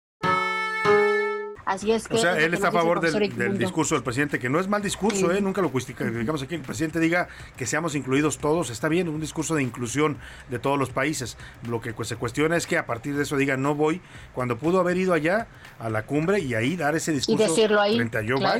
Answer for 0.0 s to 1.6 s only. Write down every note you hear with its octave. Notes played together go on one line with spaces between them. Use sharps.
F#3 A4
G#3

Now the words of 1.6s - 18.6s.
Así es que... O sea, él está a favor del, discurso del presidente, que no es mal discurso, ¿eh? nunca lo digamos aquí, el presidente diga que seamos incluidos todos, está bien, un discurso de inclusión de todos los países. Lo que pues, se cuestiona es que a partir de eso diga no voy, cuando pudo haber ido allá a la cumbre y ahí dar ese discurso decirlo ahí, frente a Joe claro.